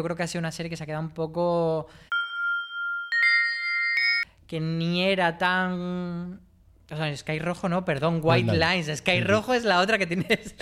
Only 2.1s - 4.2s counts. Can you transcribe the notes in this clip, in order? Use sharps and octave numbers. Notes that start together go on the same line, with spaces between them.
F6
A#6
C7
C#7